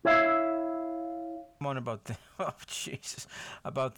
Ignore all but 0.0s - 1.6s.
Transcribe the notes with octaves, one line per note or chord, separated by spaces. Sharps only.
E4 C#5 D5 E5 F5